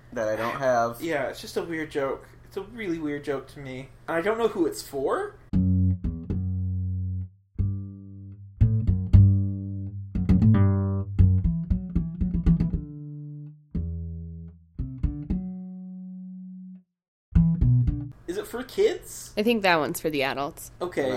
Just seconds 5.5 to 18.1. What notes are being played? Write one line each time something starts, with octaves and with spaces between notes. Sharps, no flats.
F#2
E2
F#2
G2
A2
F#2
G2
F#2
F#2
A2
G2
F#2
E3
F#3
E3
F#3
E3
E3
E3
D3
E2
C3
D3
F#3
E3
B2
D3